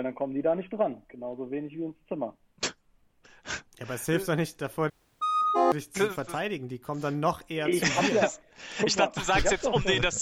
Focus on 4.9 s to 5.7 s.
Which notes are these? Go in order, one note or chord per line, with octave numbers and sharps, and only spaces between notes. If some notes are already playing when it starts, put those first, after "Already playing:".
D#6
C4 F4 G#4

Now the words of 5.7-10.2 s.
dich zu verteidigen. Die kommen dann noch eher Ich zu dir. ja, Ich dachte, du sagst jetzt, um denen das